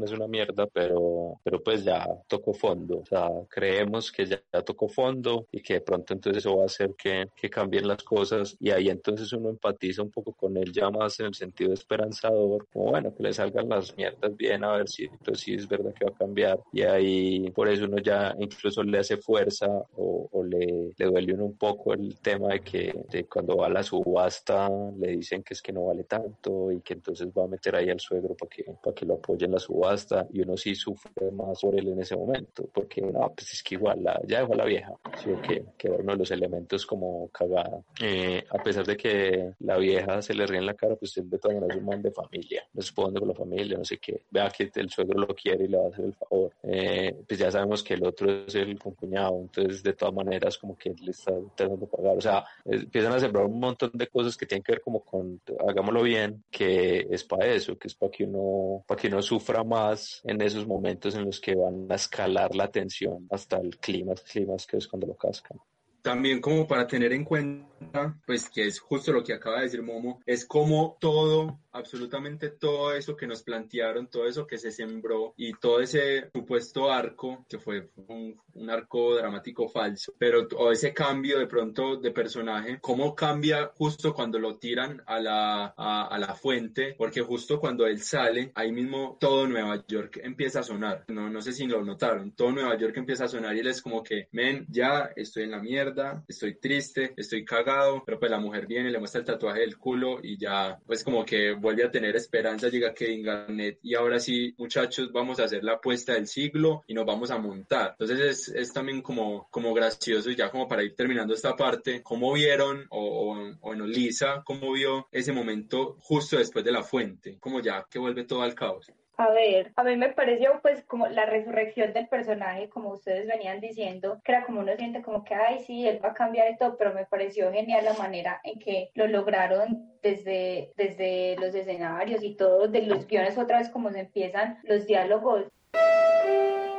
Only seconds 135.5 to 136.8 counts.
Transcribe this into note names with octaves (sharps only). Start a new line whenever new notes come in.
E5
G4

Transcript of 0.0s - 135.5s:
es una mierda, pero, pero pues ya tocó fondo. O sea, creemos que ya, tocó fondo y que de pronto entonces eso va a hacer que, que cambien las cosas y ahí entonces uno empatiza un poco con él ya más en el sentido esperanzador, como bueno, que le salgan las mierdas bien a ver si entonces sí es verdad que va a cambiar y ahí por eso uno ya incluso le hace fuerza o, o le, le duele uno un poco el tema de que de cuando va a la subasta le dicen que es que no vale tanto y que entonces va a meter ahí al suegro para que, para que lo apoye en la subasta. Y uno sí sufre más por él en ese momento porque no, pues es que igual la, ya dejó a la vieja, sí, que, era uno de los elementos como cagada. Eh, a pesar de que la vieja se le ríe en la cara, pues él de todas maneras es un man de familia, responde con la familia, no sé qué, vea que el suegro lo quiere y le va a hacer el favor. Eh, pues ya sabemos que el otro es el cuñado, entonces de todas maneras como que le está intentando pagar, o sea, empiezan a sembrar un montón de cosas que tienen que ver como con, hagámoslo bien, que es para eso, que es para que uno, para que uno sufra más en esos momentos en los que van a escalar la tensión hasta el clima, clima que es cuando lo cascan. También como para tener en cuenta, pues que es justo lo que acaba de decir Momo, es como todo absolutamente todo eso que nos plantearon, todo eso que se sembró y todo ese supuesto arco, que fue un, arco dramático falso, pero o ese cambio de pronto de personaje, cómo cambia justo cuando lo tiran a la, a, la fuente, porque justo cuando él sale, ahí mismo todo Nueva York empieza a sonar. No, no sé si lo notaron, todo Nueva York empieza a sonar y él es como que, men, ya estoy en la mierda, estoy triste, estoy cagado, pero pues la mujer viene, le muestra el tatuaje del culo y ya, pues como que vuelve a tener esperanza, llega Kevin Garnett y ahora sí, muchachos, vamos a hacer la apuesta del siglo y nos vamos a montar. Entonces es, es también como, como gracioso y ya como para ir terminando esta parte, ¿cómo vieron o, o, o en Lisa, cómo vio ese momento justo después de la fuente, como ya que vuelve todo al caos? A ver, a mí me pareció pues como la resurrección del personaje, como ustedes venían diciendo, que era como uno siente como que, ay, sí, él va a cambiar y todo, pero me pareció genial la manera en que lo lograron desde, desde los escenarios y todo, de los guiones otra vez como se empiezan los diálogos